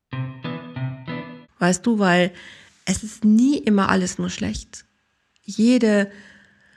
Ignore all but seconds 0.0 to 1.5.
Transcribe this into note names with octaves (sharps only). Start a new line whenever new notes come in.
C3
E3 B3 D4
C3
E3 B3 D4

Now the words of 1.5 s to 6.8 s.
Weißt du, weil es ist nie immer alles nur schlecht. Jede